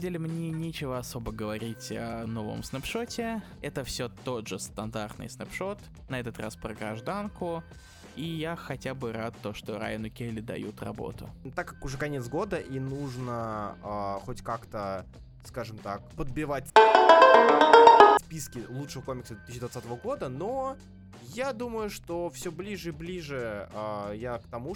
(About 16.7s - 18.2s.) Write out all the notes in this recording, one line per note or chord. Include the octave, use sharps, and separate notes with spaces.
A3
F#4
E4
C5
A#3
D3
D#4
A#4
A#5
G#4